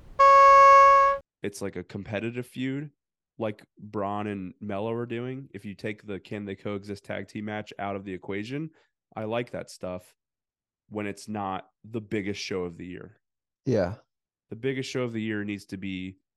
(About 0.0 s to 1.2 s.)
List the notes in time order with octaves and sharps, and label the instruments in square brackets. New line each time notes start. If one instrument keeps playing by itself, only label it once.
[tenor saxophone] C#5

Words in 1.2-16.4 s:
it's like a competitive feud, like Bron and Melo are doing. If you take the can they coexist tag team match out of the equation, I like that stuff when it's not the biggest show of the year. Yeah. The biggest show of the year needs to be